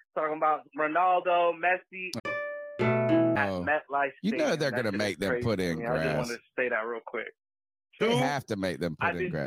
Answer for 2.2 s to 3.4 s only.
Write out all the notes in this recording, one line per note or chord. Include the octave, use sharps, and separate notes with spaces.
D5
B2 A3
E3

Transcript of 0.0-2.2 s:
talking about Ronaldo, Messi Oh.